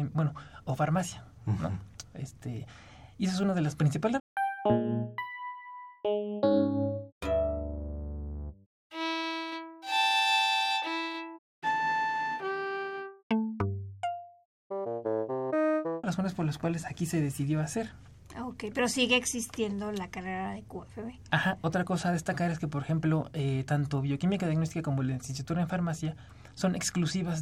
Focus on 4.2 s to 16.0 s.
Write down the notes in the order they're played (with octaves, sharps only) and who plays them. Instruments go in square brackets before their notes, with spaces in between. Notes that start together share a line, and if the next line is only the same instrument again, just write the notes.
[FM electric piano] G5
A#2 G#3
B5
G#3
G#2 C#4
[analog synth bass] D2 [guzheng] G2 D4 E5
[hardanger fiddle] E4
G5 A5
E4
[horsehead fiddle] A5
G4
[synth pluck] A3
G2
F5
[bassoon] G3
A#2
A2
C3
D#4
E3